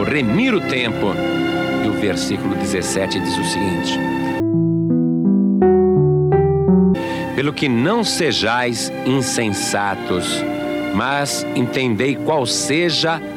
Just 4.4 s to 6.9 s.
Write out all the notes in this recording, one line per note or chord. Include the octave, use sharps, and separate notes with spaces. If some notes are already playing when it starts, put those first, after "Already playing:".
Already playing: A2 E4
E3
B3
G3
E2 F#4
D3
E2 G4
F#3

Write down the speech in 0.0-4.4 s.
remir o tempo. E o versículo 17 diz o seguinte: